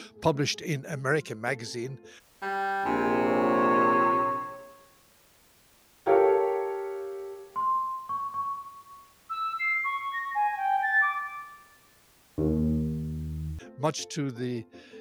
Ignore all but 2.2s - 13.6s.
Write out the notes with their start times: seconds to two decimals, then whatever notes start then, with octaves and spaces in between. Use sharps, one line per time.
2.42 G3
2.85 A#1 C3 G#5
3.27 C#5
6.06 G4 A4 A#4 C#5 F5 G5
7.56 C6
8.09 C#6
8.34 C#6
9.30 E6
9.59 C7
9.84 C#6
10.13 A#6
10.34 G#5
10.57 G5
10.82 A6
11.01 D6
12.38 D#2